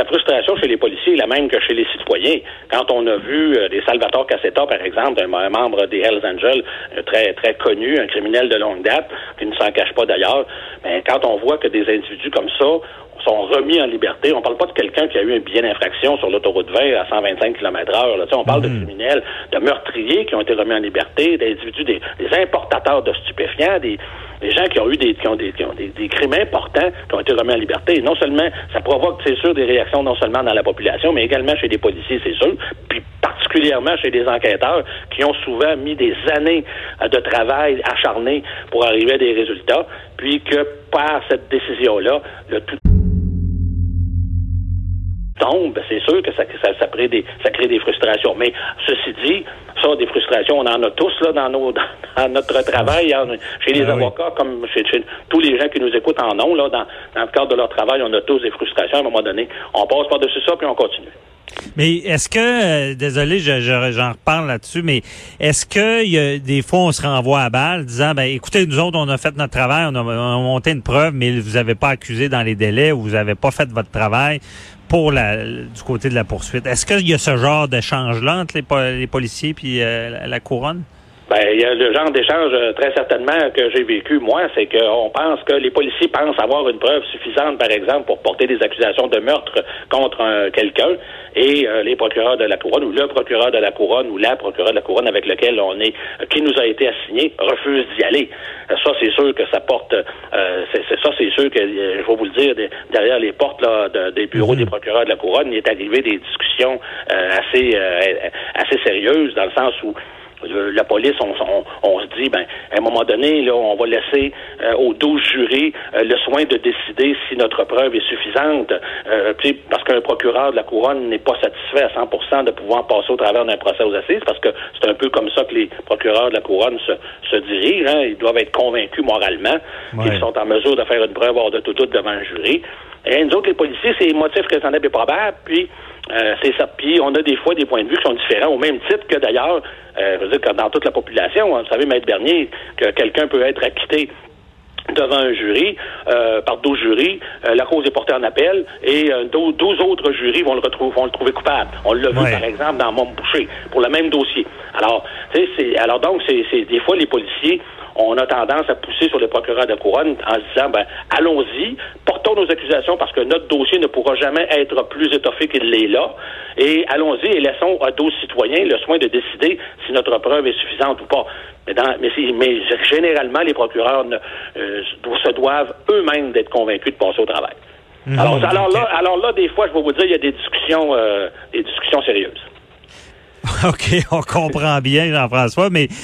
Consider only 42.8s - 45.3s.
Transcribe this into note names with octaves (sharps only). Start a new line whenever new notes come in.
F#1 F2